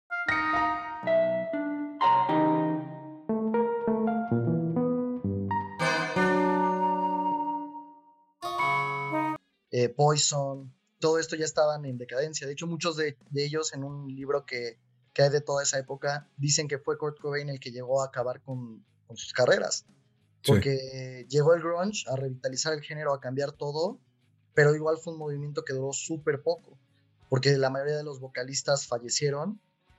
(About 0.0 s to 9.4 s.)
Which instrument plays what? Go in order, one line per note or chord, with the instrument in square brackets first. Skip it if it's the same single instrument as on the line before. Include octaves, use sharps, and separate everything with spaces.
[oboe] F5
[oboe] D#4 [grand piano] A#6 C#7
[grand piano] F5 A#5
[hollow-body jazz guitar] B1 E5
D4
C2 C#5 F#5 A#5 C6
C#3 E3 D#4 G4
[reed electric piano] A3
A#4
A3
F5
A#2
E3
B3
G2
A#5
[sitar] D#3 B3 C5
[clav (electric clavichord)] F#3 [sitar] D4 [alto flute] A#5
[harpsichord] F4 D#5 [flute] C#6
[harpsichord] C#3 F#3 [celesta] B5 C#7
[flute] D#4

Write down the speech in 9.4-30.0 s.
eh, Poison, todo esto ya estaban en decadencia. De hecho, muchos de, ellos en un libro que, que, hay de toda esa época dicen que fue Kurt Cobain el que llegó a acabar con, sus carreras. Porque llegó el grunge a revitalizar el género, a cambiar todo, pero igual fue un movimiento que duró súper poco, porque la mayoría de los vocalistas fallecieron